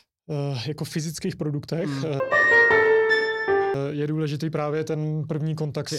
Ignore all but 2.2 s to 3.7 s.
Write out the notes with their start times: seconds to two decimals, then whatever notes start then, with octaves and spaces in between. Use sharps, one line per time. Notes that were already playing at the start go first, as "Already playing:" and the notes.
Already playing: C5
2.32 D5 A#6
2.51 A#4
2.70 A4
3.10 A6
3.48 G4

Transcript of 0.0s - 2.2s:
jako fyzických produktech mm.